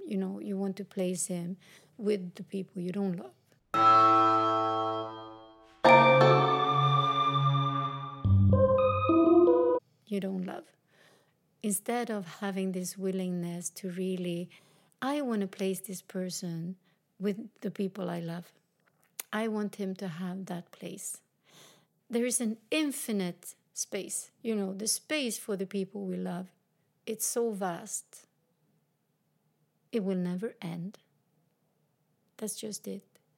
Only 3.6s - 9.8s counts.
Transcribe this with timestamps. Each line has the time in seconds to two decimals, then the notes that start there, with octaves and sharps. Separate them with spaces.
3.74 A2 E6
5.85 C#3 A#3 C5 A5 A#5 D6 D7
6.21 F#4 A4 A5
8.25 G2
8.53 C5
8.78 D#6
9.09 E4
9.26 F4
9.47 B4